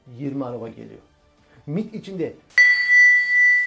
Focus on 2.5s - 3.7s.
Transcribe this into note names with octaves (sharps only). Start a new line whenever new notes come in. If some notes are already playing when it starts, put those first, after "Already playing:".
B6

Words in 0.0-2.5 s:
20 araba geliyor. MIT içinde